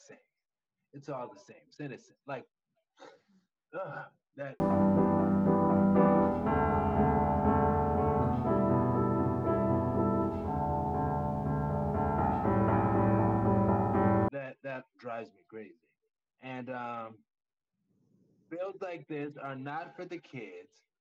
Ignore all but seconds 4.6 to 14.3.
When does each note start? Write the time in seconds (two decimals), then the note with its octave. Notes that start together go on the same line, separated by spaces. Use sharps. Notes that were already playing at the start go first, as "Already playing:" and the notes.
Already playing: G2 E3 B3 D4 G4
4.70 G2
4.95 E3 B3 D4 G4
5.20 G2
5.45 E3 B3 D4 G4
5.70 G2
5.95 E3 B3 D4 G4
6.20 E1
6.45 D2 D3 A3
6.70 E1
6.95 D2 D3 A3
7.20 E1
7.45 D2 D3 A3
7.70 E1
7.95 D2 D3 A3
8.19 B2
8.44 G3 E4 A4
8.70 B2
8.94 G3 E4 A4
9.19 B2
9.44 G3 E4 A4
9.69 B2
9.94 G3 E4 A4
10.19 E1
10.44 D2 D3
10.69 E1
10.94 D2 D3
11.19 E1
11.44 D2 D3
11.69 E1
11.94 D2 D3
12.18 B1
12.44 A2 G3
12.68 B1
12.94 A2 G3
13.19 B1
13.44 A2 G3
13.68 B1
13.93 A2 G3